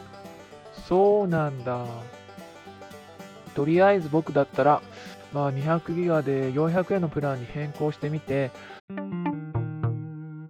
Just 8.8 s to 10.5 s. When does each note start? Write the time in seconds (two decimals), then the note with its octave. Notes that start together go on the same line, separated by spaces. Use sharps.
8.90 G3
8.97 D4
9.12 F3
9.26 D4
9.33 D#3
9.54 A#2 D#3
9.83 A#2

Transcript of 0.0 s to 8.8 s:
そうなんだ。とりあえず僕だったら、まあ、200ギガで400円のプランに変更してみて、